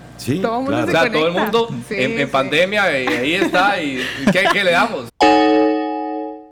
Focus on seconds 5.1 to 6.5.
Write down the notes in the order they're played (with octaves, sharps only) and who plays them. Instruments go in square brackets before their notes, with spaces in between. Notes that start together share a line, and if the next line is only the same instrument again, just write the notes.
[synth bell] D#4 A4 C#5 F#5 G#5